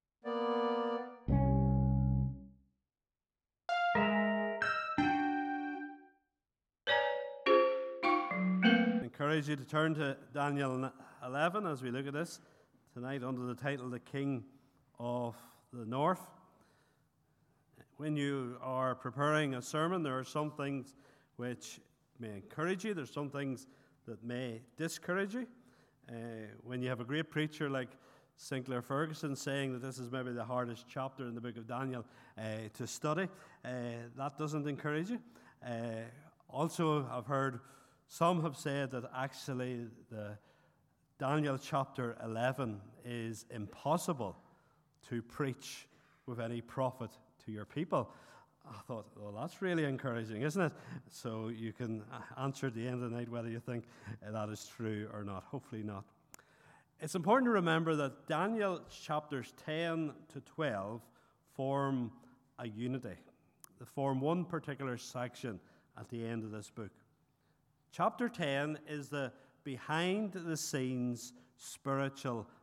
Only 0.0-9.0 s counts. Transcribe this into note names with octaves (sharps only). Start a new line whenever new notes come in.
A#3 B3 D5
C2 C4 C#4
F5
G#3 A#4 E5 A#5
D#5 E6 F6 G6
D4 F#4 G5
B4 C#5 D5 G#5 A#5
C#4 F4 G#4 C5
D#4 F4 F5 G5 C#6
F#3
A3 A#3 C4 A#4 B4 F5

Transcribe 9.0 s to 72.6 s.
encourage you to turn to Daniel 11 as we look at this tonight under the title The King of the North. When you are preparing a sermon, there are some things which may encourage you, there's some things that may discourage you. Uh, when you have a great preacher like Sinclair Ferguson saying that this is maybe the hardest chapter in the book of Daniel uh, to study, uh, that doesn't encourage you. Uh, also, I've heard some have said that actually the Daniel chapter 11 is impossible to preach with any profit to your people. I thought, well, that's really encouraging, isn't it? So you can answer at the end of the night whether you think that is true or not. Hopefully not. It's important to remember that Daniel chapters 10 to 12 form a unity. They form one particular section at the end of this book. Chapter 10 is the behind the scenes spiritual